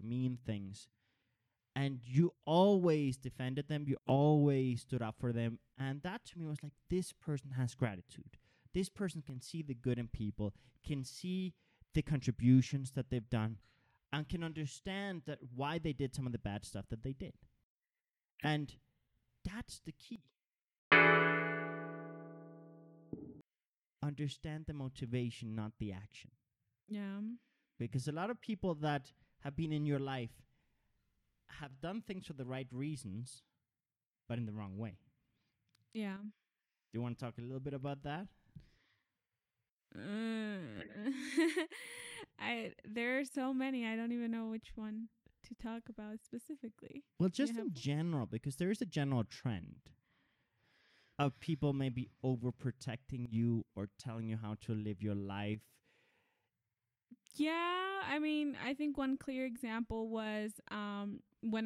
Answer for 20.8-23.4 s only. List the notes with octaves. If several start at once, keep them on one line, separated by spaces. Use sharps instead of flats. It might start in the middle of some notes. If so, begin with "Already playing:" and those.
E3 D4 E4 F#4 G#4 A4